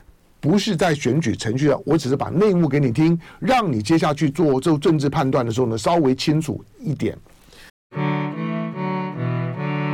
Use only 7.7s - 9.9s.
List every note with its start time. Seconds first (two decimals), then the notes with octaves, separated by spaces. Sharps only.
7.94 D3 F#3
8.35 E3 A3
8.76 D3 F#3
9.17 B2 E3
9.58 D3 F#3